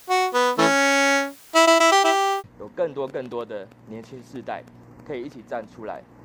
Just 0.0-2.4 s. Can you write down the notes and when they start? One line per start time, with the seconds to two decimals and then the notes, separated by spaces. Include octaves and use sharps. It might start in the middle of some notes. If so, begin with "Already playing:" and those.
0.09 F#4
0.33 B3
0.58 E3 A3 C#4
1.55 E4
1.67 E4
1.80 E4
1.92 G4
2.04 E4 G4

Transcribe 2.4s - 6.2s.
有更多更多的年轻世代可以一起站出来，